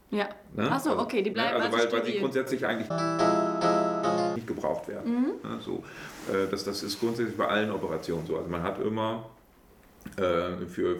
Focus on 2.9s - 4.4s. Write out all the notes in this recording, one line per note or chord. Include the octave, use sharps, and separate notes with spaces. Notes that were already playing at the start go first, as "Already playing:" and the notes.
Already playing: E3 G3
E4
C3 F3 G#3 E4
C3 F3 G#3 E4
C#3 F3 G#3
F4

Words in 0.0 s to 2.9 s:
Ja. Ne? Achso, also, okay, die bleiben ne? also, also weil, weil sie grundsätzlich eigentlich